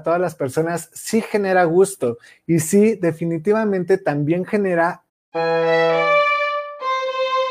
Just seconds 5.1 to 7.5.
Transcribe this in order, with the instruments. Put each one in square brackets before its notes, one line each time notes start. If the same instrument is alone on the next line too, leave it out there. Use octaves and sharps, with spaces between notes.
[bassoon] E3 [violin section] G#5
[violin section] E5
D5
C5
C5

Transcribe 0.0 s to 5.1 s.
todas las personas, sí genera gusto y sí definitivamente también genera